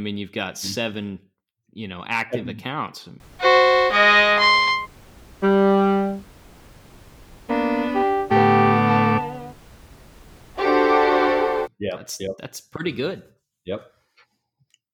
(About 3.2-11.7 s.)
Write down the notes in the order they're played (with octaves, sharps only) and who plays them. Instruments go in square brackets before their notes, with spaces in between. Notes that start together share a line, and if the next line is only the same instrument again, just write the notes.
[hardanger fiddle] F#4 C5
G#3 D#5
C6
[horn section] G3
[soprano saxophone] A#3 [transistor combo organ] B3 [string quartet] D4
[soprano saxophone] G4
[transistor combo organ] A2 A3 D6 [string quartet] D3 B3 [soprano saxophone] G4
[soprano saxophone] A5
[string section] D4 G4 [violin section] F#4 A4 C5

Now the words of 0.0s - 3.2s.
I mean, you've got mm-hmm. seven, you know, active accounts.